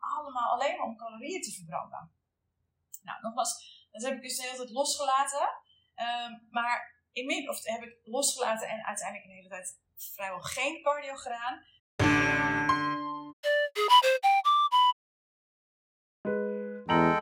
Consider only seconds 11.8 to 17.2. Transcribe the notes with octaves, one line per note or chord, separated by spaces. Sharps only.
A1 D3 D4
C6
D5
G#4
B5
C5
G5
D6
B5
G#3 B4
E2 G#3 A4 G5 A#5 F#7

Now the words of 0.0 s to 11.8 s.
Allemaal alleen om calorieën te verbranden. Nou, nogmaals, dat heb ik dus de hele tijd losgelaten. Um, maar inmiddels, heb ik losgelaten en uiteindelijk een hele tijd vrijwel geen cardio gedaan.